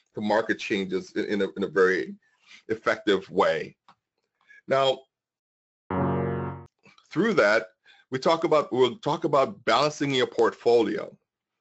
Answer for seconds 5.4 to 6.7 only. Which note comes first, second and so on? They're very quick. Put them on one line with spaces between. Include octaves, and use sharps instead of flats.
F#2 F#3 C#3 A#2